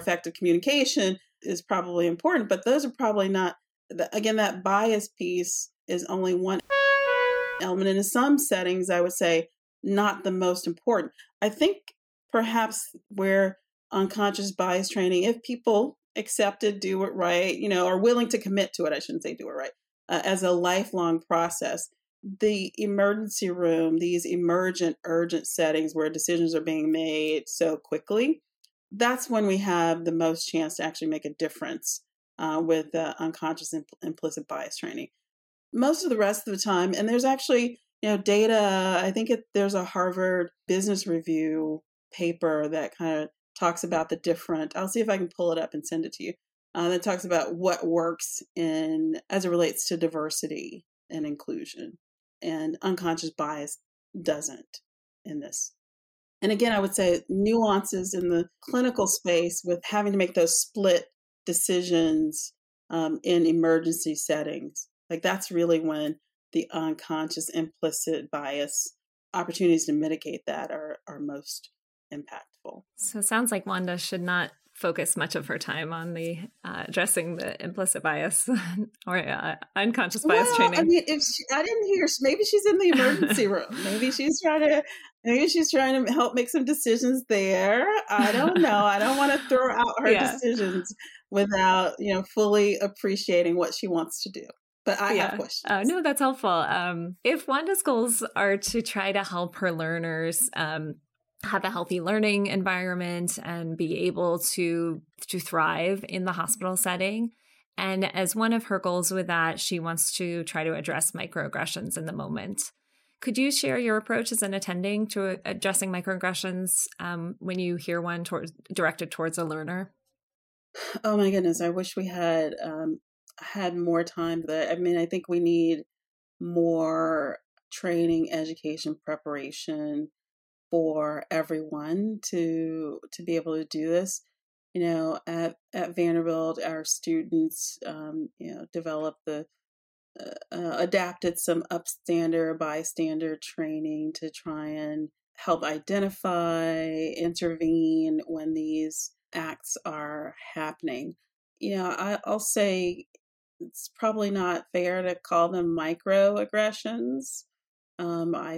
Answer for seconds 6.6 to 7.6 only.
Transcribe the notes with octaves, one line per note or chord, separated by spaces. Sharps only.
C#5
B4